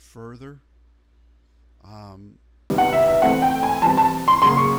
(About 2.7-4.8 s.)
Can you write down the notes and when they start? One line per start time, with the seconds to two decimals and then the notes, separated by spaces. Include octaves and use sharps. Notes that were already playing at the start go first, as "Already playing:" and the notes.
Already playing: C3 D#3 G3 B3
2.78 F#5
2.93 E5
3.08 E5
3.22 E3 A3 C4 F#5
3.42 G5
3.63 G#5
3.82 E3 G3 C4 A5
3.97 A5
4.28 C6
4.42 C#3 F#3 A#3 C6
4.57 C#6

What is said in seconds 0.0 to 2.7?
further. Um,